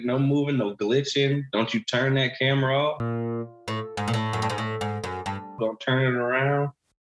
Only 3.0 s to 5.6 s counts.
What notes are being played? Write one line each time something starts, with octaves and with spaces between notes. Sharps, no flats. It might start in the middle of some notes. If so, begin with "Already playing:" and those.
Already playing: A#2
A2
G#2
A#2
A2
F#2
G2
G#2
A2
G#2
F#2
G2